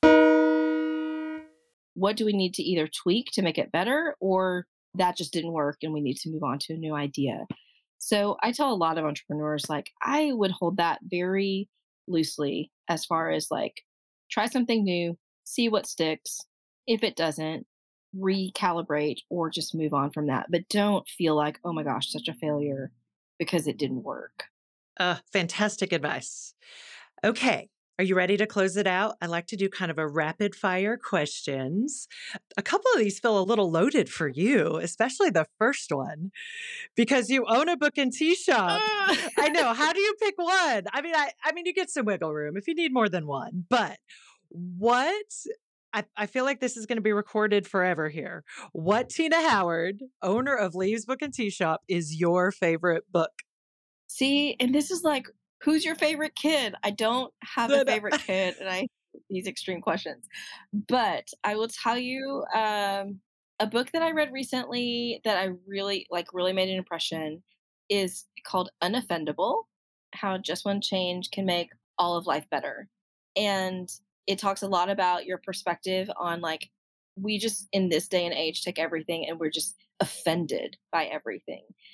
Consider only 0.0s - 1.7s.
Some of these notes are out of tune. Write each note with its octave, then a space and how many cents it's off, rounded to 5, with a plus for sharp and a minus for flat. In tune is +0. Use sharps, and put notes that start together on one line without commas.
D#4 +10 B4 -45